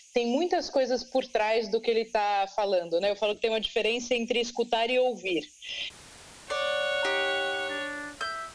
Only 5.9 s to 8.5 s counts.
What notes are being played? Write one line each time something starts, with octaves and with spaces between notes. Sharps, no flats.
C#5 D5 F#5
D#4 G4
D4
E5 G6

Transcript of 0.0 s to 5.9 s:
tem muitas coisas por trás do que ele está falando. Né? Eu falo que tem uma diferença entre escutar e ouvir.